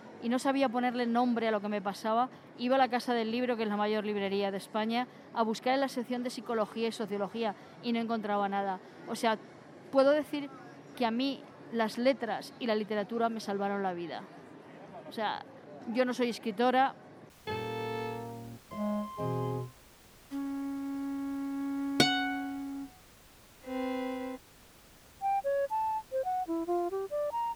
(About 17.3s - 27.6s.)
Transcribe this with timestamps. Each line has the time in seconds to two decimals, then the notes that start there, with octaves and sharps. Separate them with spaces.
17.47 A#2 G3 A#3 C#4 A4
18.71 G#3 C#5 E5 C6
19.18 E2 B2 C4 G#4 D#5
20.31 C#4
22.00 F#5
23.65 C4 B4
25.22 G5
25.44 C#5
25.70 A5
26.12 C5
26.25 F#5
26.48 E4
26.67 F4
26.91 G4
27.10 D5
27.32 A#5